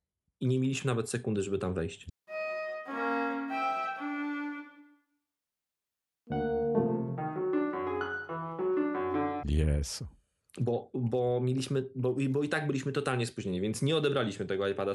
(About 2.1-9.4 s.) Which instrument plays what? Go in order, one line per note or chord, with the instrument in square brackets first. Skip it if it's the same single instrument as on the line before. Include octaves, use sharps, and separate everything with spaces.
[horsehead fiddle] D#5
A#3 C#4
E5 G5
D4
[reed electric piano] D2 F#5 [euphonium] A#3
[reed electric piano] C3 F3 A3
[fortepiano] D#3
F#3
D4
F#2
G#4
F#6
E3
F#3
D4
F#2
D3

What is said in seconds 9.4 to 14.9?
Jezu bo, bo mieliśmy, bo, bo i tak byliśmy totalnie spóźnieni, więc nie odebraliśmy tego iPada